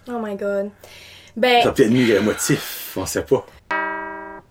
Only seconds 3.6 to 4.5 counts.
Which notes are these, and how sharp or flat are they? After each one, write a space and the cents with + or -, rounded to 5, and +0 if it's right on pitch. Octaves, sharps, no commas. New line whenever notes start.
G3 +0 D#4 +40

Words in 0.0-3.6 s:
Oh my god. Ben, T'as peut-être mis émotif, on sait pas.